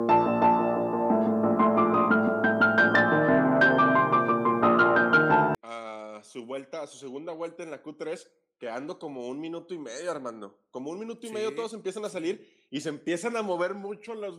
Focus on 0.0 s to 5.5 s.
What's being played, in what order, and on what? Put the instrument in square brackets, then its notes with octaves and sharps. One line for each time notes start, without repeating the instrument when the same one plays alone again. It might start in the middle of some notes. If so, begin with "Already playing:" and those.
Already playing: [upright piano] A#2
A#1 A5
A#1
A#1 A5
A#2
A#1
A#2
A2
A2
A#1
A2 C6
A#1 D6
A#1 D#6
A2 F6
A2
A2 G6
A2 F6
A#1 G6
A#1 A6
D#3
C2
C3
C3 G6
C3 D6
C3 C6
A#2 D6
A#2 D6
A#2 C6
A#1 D#6
A#2 F6
A#1 G6
D#3 F6
D2 A5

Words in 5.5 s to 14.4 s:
a su vuelta, a su segunda vuelta en la Q3, quedando como un minuto y medio, Armando. Como un minuto y medio todos empiezan a salir y se empiezan a mover mucho los